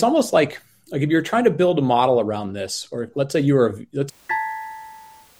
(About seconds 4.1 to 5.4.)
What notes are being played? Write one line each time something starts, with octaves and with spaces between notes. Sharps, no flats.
A5 A#5 G#6 A6 B6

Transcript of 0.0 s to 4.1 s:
almost like like if you're trying to build a model around this or let's say you were let's